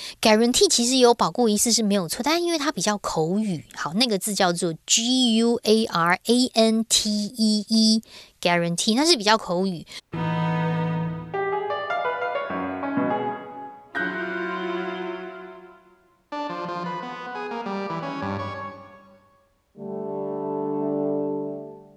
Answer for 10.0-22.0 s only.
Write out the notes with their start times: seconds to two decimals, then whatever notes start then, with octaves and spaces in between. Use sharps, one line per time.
10.13 D1 E3 B3 D#4
11.34 G4
11.52 G#4
11.70 D5
11.90 F5
12.05 B4
12.21 F5
12.35 C#5
12.50 F#2
12.83 C#4
12.97 B2
13.10 G#4
13.95 F#3 E4 F4 F#6 G6 A#6
16.32 D4
16.49 F3
16.68 F3
16.86 B4
17.03 B3
17.35 G#4
17.51 A#3
17.66 G3
17.90 E3
18.02 C#4
18.22 G2
18.39 C#5
19.77 D3 G3 A3